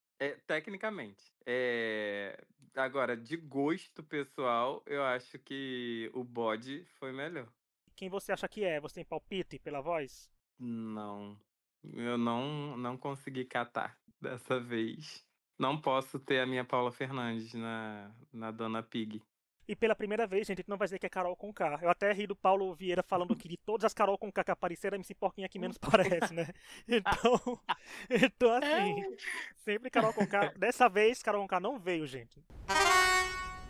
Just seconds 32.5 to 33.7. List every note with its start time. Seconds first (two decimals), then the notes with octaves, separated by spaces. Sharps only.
32.69 G3
32.74 D#4
32.79 G4
32.84 F4
32.89 F#4